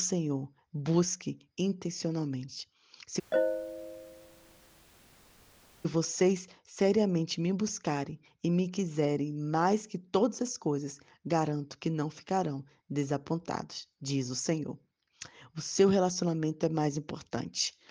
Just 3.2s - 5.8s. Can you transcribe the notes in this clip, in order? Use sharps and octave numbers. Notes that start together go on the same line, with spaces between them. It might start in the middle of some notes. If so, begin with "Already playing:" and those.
E4 C5 D#5